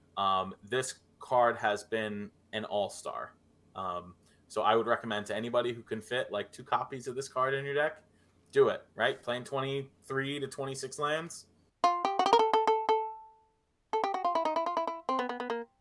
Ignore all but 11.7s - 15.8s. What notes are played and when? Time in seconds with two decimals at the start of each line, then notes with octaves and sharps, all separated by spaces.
11.84 F4
12.05 G4
12.19 F#4
12.26 G4
12.33 A#4
12.39 A4
12.53 A4
12.67 A4
12.89 A4
13.93 A4
14.04 G4
14.14 F#4
14.25 F4
14.35 E4
14.45 D#4
14.56 E4
14.66 F4
14.77 E4
14.87 E4
15.09 C4
15.19 B3
15.29 B3
15.40 B3
15.50 A#3